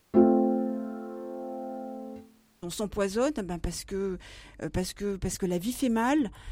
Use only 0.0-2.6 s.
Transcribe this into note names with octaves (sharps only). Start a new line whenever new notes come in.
A3 C4 F4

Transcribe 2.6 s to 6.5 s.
On s'empoisonne, ben parce que euh, parce que parce que la vie fait mal.